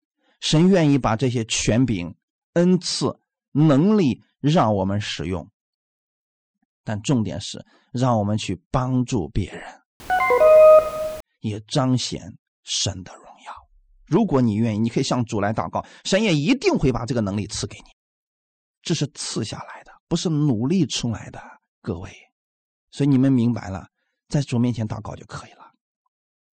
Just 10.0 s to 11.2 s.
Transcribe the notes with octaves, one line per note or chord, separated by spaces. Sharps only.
F#5
C6
B4
D#5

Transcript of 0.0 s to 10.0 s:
神愿意把这些权柄、恩赐、能力让我们使用，但重点是让我们去帮助别人，